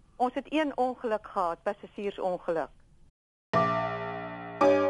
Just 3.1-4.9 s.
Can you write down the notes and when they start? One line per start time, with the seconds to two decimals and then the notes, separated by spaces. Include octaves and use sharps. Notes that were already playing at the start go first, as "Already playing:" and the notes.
3.53 A#1 E5 D6 D#6
4.61 G2 C#5 D#5 G#5 D6 D#6